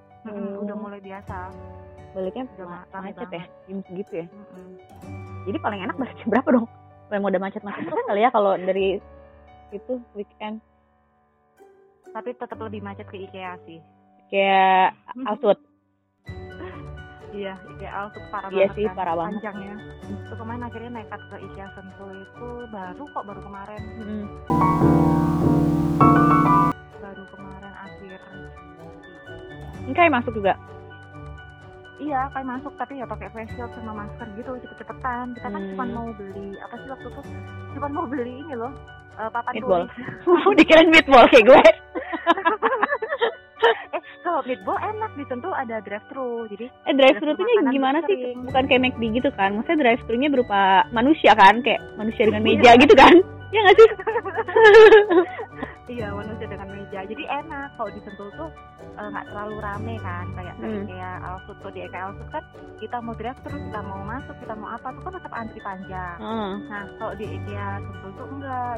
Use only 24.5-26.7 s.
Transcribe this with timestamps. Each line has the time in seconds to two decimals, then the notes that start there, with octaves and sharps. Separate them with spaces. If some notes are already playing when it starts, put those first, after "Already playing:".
Already playing: E2 D3 A#3 G5 B5
24.61 A#5 C#6
24.81 E2 D3 A#3
25.42 E2 D3 A#3
26.01 E2 D3 A#3 C#6 E6
26.16 D6 F#6
26.30 C#6 E6
26.45 B5 D6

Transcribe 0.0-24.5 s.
Hmm. udah mulai biasa Baliknya Udah macet ya, jam segitu ya. Mm-mm. Jadi paling enak jam berapa dong? Mau udah macet-macet terus kali ya kalau dari itu weekend tapi tetap lebih macet ke IKEA sih kayak Alsut. Iya IKEA tuh parah Iya banget sih, kan, parah banget. panjangnya itu kemarin akhirnya nekat ke IKEA Sentul itu baru kok baru kemarin Hmm.